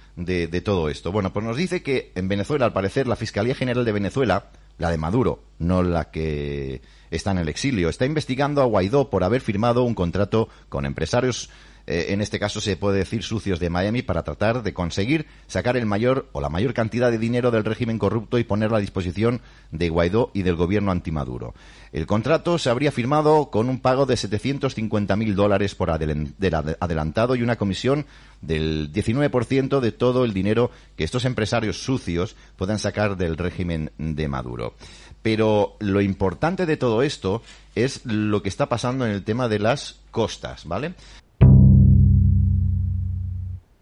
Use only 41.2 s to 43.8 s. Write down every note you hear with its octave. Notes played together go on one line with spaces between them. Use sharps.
F#1 C2 C3 G3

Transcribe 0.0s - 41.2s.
de, de todo esto. Bueno, pues nos dice que en Venezuela, al parecer, la Fiscalía General de Venezuela, la de Maduro, no la que está en el exilio, está investigando a Guaidó por haber firmado un contrato con empresarios, eh, en este caso se puede decir sucios de Miami, para tratar de conseguir sacar el mayor o la mayor cantidad de dinero del régimen corrupto y ponerlo a disposición de Guaidó y del gobierno antimaduro. El contrato se habría firmado con un pago de 750 mil dólares por adelantado y una comisión del 19% de todo el dinero que estos empresarios sucios puedan sacar del régimen de Maduro. Pero lo importante de todo esto es lo que está pasando en el tema de las costas, ¿vale?